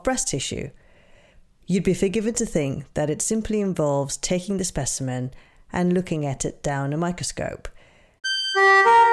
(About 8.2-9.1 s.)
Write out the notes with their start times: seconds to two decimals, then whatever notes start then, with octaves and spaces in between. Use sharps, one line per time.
8.24 G6
8.56 G4
8.86 A#4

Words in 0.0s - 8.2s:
breast tissue? You'd be forgiven to think that it simply involves taking the specimen and looking at it down a microscope.